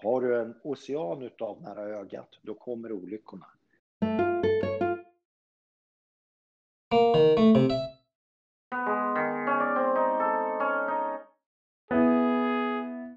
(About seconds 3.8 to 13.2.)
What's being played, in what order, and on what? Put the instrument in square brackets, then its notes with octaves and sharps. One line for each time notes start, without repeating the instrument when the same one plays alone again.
[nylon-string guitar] A3
F4
A4
C#5
F4
[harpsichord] A#3
D#3
A3
C3
E5
[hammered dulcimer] B3
G#3
D#3
C#4
D5
C4
D#4
A4
C#4
D#4
[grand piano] B3 E4 [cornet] G#4